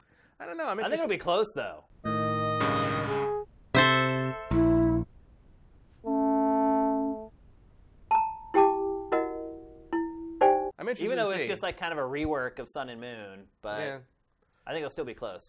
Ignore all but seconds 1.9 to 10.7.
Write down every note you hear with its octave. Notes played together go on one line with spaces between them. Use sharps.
A2 D#3 D#5
C#2 G2 C#3
G#4
C3 A4 C5 E5
A#1 E4
A3 C#4
A5 A#5
E4 G4 G5 A5 D6
E4 F#4 A#4 D#5 F#5
E4
D#4 G4 C5 D5 G5 G#5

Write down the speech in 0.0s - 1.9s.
I don't know. I'm I think it'll be close though.